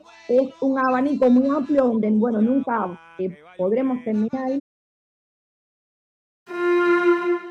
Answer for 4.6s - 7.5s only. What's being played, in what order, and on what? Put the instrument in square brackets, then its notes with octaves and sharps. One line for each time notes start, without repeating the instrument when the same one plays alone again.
[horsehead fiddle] F4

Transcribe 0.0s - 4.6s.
es un abanico muy amplio donde, bueno, nunca eh, podremos terminar.